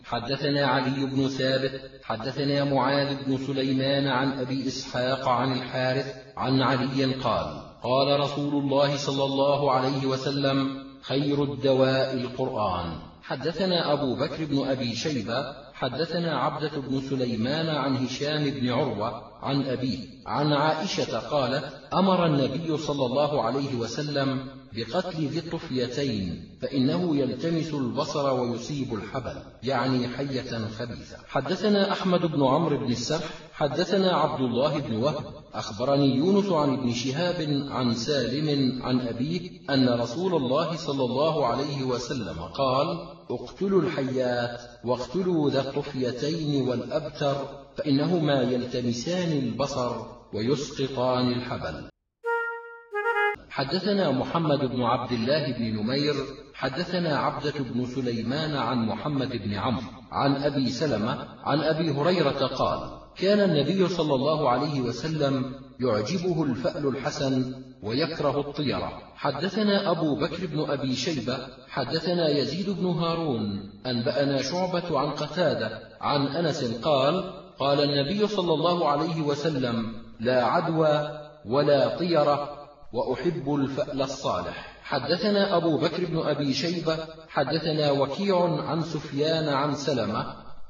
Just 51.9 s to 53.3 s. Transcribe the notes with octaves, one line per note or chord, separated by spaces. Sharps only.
A#4
G#4
A#4
G#4